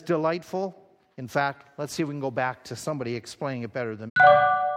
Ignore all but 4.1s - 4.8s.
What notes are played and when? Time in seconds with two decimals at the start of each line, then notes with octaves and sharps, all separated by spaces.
4.16 F#6
4.20 F#5
4.23 D5
4.27 D6